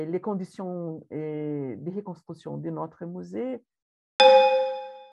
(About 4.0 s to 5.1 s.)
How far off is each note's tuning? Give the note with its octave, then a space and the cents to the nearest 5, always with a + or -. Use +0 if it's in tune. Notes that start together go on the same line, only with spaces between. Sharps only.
C5 +5 G#5 +0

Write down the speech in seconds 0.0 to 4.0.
les conditions euh, de reconstruction de notre musée,